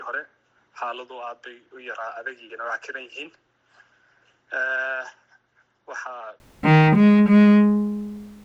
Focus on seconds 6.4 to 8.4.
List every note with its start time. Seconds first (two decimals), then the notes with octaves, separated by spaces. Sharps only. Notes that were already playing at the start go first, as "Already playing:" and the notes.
6.65 D#3
6.96 G#3
7.29 G#3